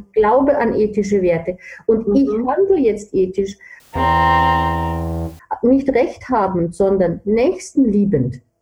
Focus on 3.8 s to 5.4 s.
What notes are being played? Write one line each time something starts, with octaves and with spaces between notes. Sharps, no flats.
E2 C4 A#5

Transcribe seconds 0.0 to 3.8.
Ich glaube an ethische Werte. Und mhm. ich handle jetzt ethisch,